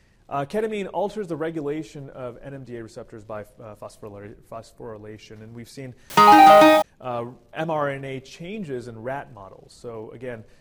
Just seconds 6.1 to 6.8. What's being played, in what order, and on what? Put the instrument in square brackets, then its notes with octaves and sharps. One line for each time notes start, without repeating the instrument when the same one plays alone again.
[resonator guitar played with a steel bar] G#3 [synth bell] A#5
[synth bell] G#5
[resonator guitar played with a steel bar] D#4
[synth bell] G5
[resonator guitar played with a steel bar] G#3 [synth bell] D#5
[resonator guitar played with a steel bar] D#4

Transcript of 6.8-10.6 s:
uh, mRNA changes in rat models. So, again,